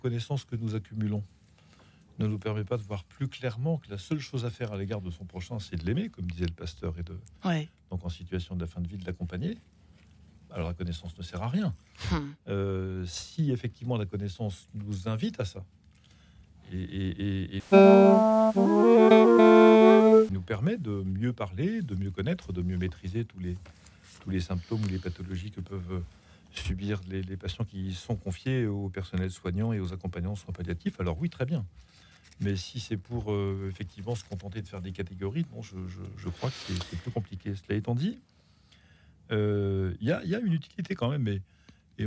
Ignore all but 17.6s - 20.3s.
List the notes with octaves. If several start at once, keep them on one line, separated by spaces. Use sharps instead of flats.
G3 A3
A3
A#3
A3
G3 A#3
G#3 E4
F4
A#3 F#4
A3 F#4
A3 G4
F#4
A#3 F4
A3
F#4
G4
A4
A4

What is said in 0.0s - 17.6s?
connaissance que nous accumulons ne nous permet pas de voir plus clairement que la seule chose à faire à l'égard de son prochain, c'est de l'aimer, comme disait le pasteur, et de donc en situation de la fin de vie, de l'accompagner. Alors la connaissance ne sert à rien. Hmm. Euh, si effectivement la connaissance nous invite à ça et,